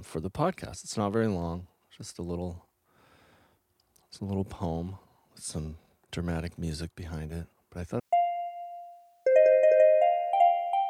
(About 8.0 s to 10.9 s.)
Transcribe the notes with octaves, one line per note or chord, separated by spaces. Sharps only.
F5
C5
D#5
C5
D#5
C5
D#5
F5
G5
F5
G5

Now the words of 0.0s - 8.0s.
for the podcast. It's not very long, just a little. It's a little poem with some dramatic music behind it. But I thought